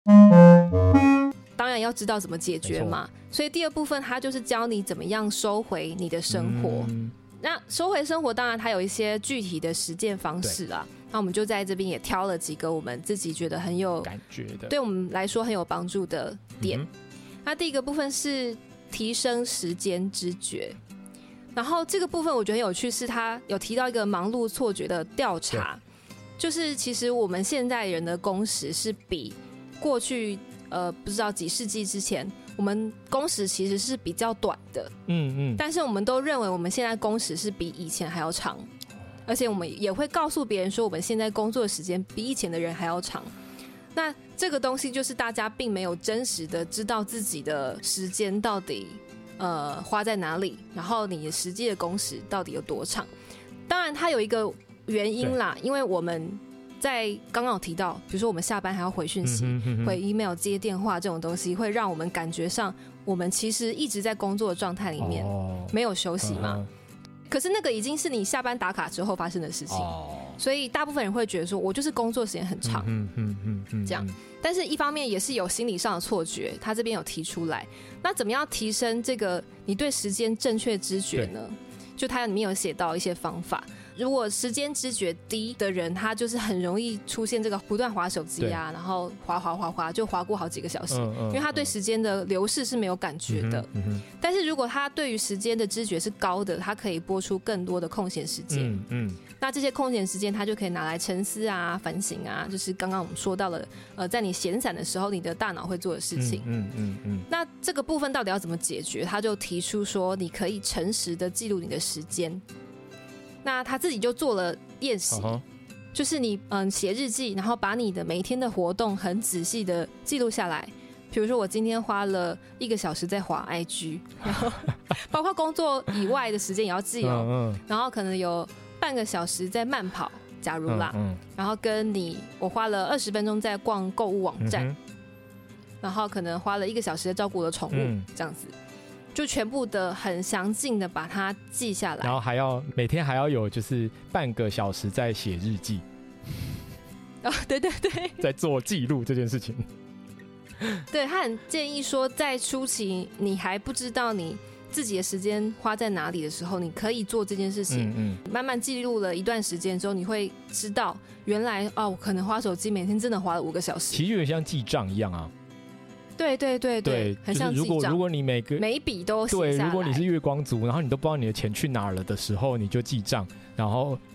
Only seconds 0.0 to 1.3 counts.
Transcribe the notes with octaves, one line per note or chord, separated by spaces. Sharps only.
G#3
F3
F#2
C#4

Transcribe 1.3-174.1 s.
当然要知道怎么解决嘛。所以第二部分它就是教你怎么样收回你的生活。那收回生活，当然它有一些具体的实践方式啊。那我们就在这边也挑了几个我们自己觉得很有感觉的，对我们来说很有帮助的点。那第一个部分是提升时间知觉。然后这个部分我觉得很有趣，是他有提到一个忙碌错觉的调查，就是其实我们现在人的工时是比过去呃不知道几世纪之前，我们工时其实是比较短的，嗯嗯，但是我们都认为我们现在工时是比以前还要长，而且我们也会告诉别人说我们现在工作的时间比以前的人还要长，那这个东西就是大家并没有真实的知道自己的时间到底。呃，花在哪里？然后你实际的工时到底有多长？当然，它有一个原因啦，因为我们在刚刚有提到，比如说我们下班还要回讯息、回 email、接电话这种东西，会让我们感觉上 我们其实一直在工作的状态里面，没有休息嘛。可是那个已经是你下班打卡之后发生的事情，所以大部分人会觉得说，我就是工作时间很长，嗯嗯嗯这样。但是一方面也是有心理上的错觉，他这边有提出来。那怎么样提升这个你对时间正确知觉呢？就他里面有写到一些方法。如果时间知觉低的人，他就是很容易出现这个不断划手机啊，然后划划划划就划过好几个小时，因为他对时间的流逝是没有感觉的。但是如果他对于时间的知觉是高的，他可以播出更多的空闲时间。嗯，那这些空闲时间他就可以拿来沉思啊、反省啊，就是刚刚我们说到了，呃，在你闲散的时候，你的大脑会做的事情。嗯嗯嗯。那这个部分到底要怎么解决？他就提出说，你可以诚实的记录你的时间。那他自己就做了练习，就是你嗯写日记，然后把你的每一天的活动很仔细的记录下来。比如说我今天花了一个小时在滑 IG， 然后 包括工作以外的时间也要记哦。然后可能有半个小时在慢跑，假如啦，然后跟你我花了二十分钟在逛购物网站，然后可能花了一个小时在照顾我的宠物，这样子。就全部的很详尽的把它记下来，然后还要每天还要有就是半个小时在写日记，啊， 对对对，在做记录这件事情。对他很建议说，在初期你还不知道你自己的时间花在哪里的时候，你可以做这件事情。嗯嗯。慢慢记录了一段时间之后，你会知道原来哦，我可能花手机每天真的花了五个小时。其实有点像记账一样啊。对对对对，很像如果如果你每个每一笔都对，如果你是月光族，然后你都不知道你的钱去哪儿了的时候，你就记账，然后